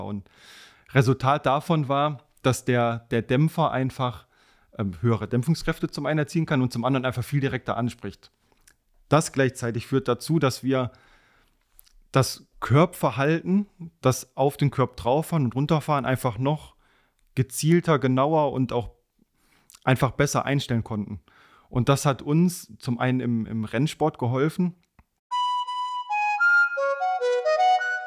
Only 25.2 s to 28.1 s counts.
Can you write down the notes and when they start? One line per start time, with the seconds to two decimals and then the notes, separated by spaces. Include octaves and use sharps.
25.31 B5
25.66 B5
26.09 G#5
26.39 F6
26.77 C#5
27.00 F#5
27.20 B4
27.44 D#5
27.58 F#5
27.79 F#6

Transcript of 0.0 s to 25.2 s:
Und Resultat davon war, dass der, der Dämpfer einfach ähm, höhere Dämpfungskräfte zum einen erzielen kann und zum anderen einfach viel direkter anspricht. Das gleichzeitig führt dazu, dass wir das Körbverhalten, das auf den Körb drauffahren und runterfahren, einfach noch gezielter, genauer und auch einfach besser einstellen konnten. Und das hat uns zum einen im, im Rennsport geholfen,